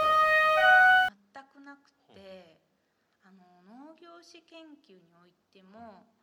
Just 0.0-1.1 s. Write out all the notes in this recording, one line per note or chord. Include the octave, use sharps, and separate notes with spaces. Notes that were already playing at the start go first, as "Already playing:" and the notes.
Already playing: D#5
F#5